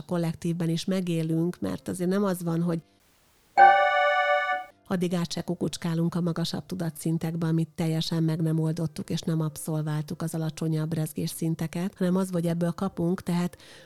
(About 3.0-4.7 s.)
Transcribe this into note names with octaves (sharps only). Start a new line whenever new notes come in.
C#5 D5 F#5 G5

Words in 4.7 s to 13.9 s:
addig át se kukucskálunk a magasabb tudatszintekbe, amit teljesen meg nem oldottuk, és nem abszolváltuk az alacsonyabb rezgés szinteket, hanem az, hogy ebből kapunk, tehát